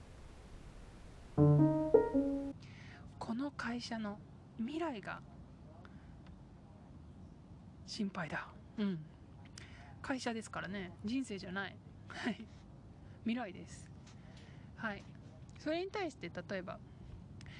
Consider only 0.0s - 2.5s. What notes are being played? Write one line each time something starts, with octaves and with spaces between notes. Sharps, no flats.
D3
D#4
A#4
C#4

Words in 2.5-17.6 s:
この会社の未来が心配だ。うん。会社ですからね。人生じゃない。はい。未来です。はい。それに対して例えば